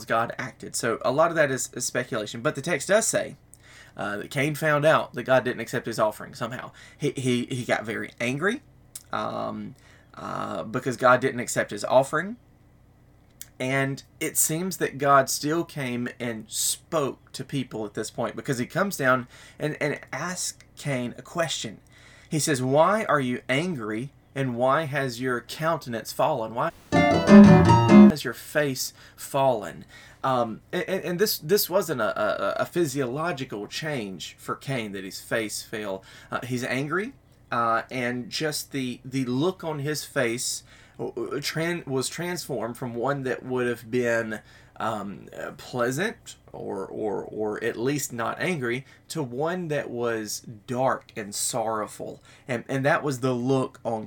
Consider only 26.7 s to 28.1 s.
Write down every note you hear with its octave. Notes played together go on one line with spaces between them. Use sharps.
D4 F5
B4 E5
F3 G3 G#3 B4 C5 D5
E2 A#2 F#3 D4
A#2 A#5
F#3 G#3 C4 F4